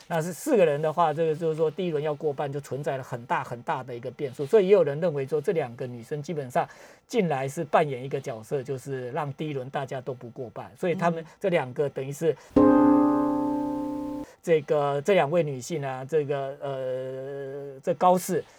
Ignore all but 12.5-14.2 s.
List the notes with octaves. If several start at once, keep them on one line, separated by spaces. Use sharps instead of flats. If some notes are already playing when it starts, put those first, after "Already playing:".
C4 D4 G#4 C5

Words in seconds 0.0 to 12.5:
那是四个人的话，这个就是说第一轮要过半，就存在了很大很大的一个变数。所以也有人认为说这两个女生基本上进来是扮演一个角色，就是让第一轮大家都不过半。所以他们这两个等于是